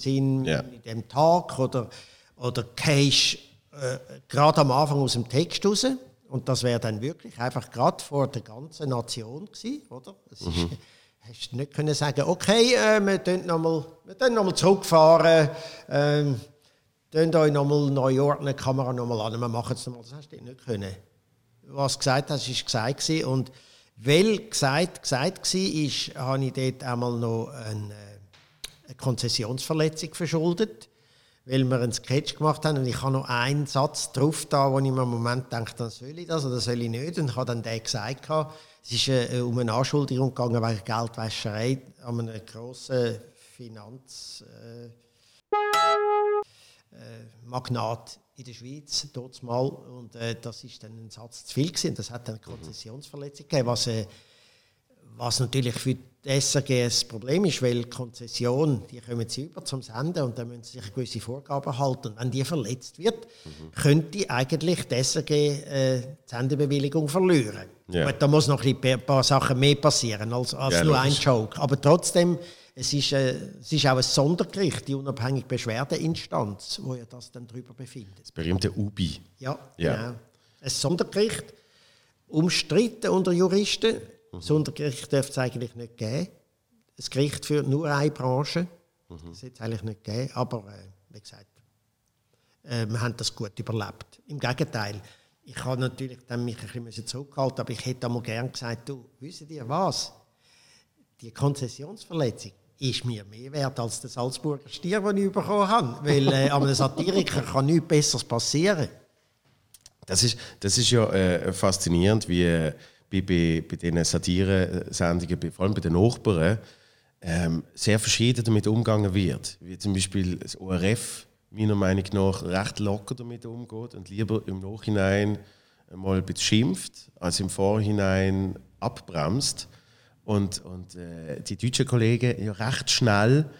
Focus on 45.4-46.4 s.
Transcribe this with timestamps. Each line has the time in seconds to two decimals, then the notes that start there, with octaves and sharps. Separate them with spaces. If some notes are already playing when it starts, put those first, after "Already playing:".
45.52 G#4
45.73 E5